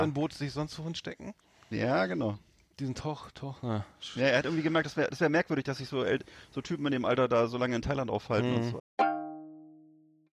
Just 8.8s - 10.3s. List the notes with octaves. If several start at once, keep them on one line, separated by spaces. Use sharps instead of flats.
D#3 F5 G5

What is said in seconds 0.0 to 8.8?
sein Boot sich sonst wohin stecken. Ja, genau. Diesen Tauch, Tauch, na. Ja, er hat irgendwie gemerkt, das wäre das wär merkwürdig, dass sich so, so Typen in dem Alter da so lange in Thailand aufhalten und so.